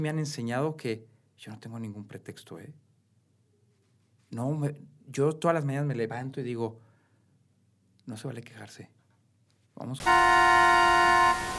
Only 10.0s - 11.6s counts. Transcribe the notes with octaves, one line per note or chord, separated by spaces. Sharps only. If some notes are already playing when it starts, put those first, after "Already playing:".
F4 F#5 A#5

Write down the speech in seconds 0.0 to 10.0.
me han enseñado que yo no tengo ningún pretexto, ¿eh? No, yo todas las mañanas me levanto y digo, no se vale quejarse. Vamos